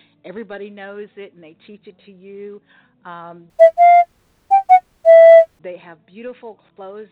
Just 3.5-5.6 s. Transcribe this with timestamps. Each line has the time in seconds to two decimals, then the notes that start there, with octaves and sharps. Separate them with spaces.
3.60 E5
3.78 F5
4.51 G5
4.70 F#5
5.06 E5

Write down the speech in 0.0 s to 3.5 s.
everybody knows it and they teach it to you. Um,